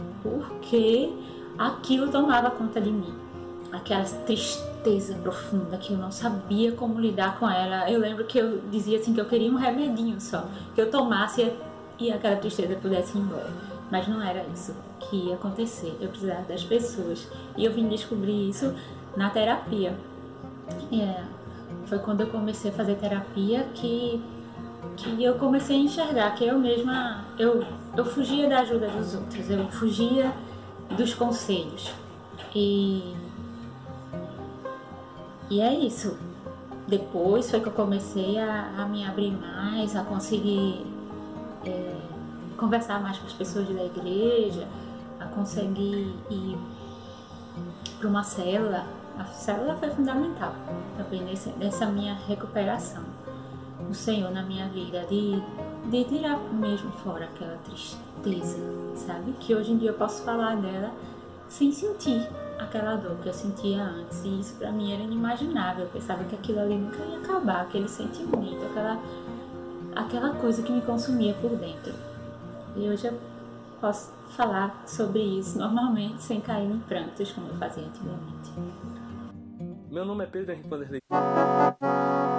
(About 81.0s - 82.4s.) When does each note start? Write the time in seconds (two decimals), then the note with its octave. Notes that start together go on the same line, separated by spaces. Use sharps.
81.11 C#3 F#3 B3 D4 F#4
81.35 C#4 E4
81.59 D4
81.82 C#3 F#3 B3 C#4